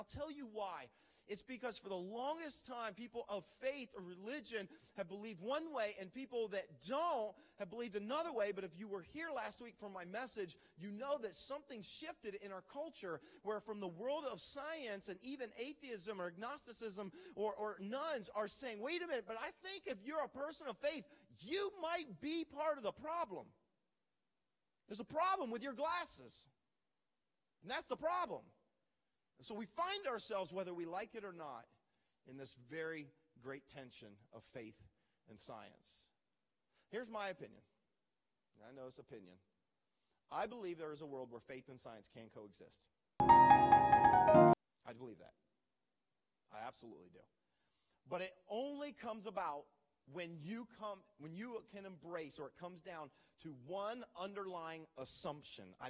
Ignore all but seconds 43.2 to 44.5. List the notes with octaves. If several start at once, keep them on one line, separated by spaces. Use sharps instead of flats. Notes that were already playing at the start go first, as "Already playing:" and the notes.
Already playing: C#2 C3 F3 G#5
A#5
G#5
G#5
G#5
G#5
F#5
D#5
D#3 A#3 F4 F5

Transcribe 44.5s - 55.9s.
I believe that. I absolutely do. But it only comes about when you come when you can embrace or it comes down to one underlying assumption. I